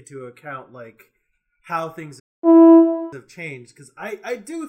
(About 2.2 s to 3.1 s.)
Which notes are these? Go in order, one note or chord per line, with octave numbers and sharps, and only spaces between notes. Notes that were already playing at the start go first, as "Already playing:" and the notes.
E4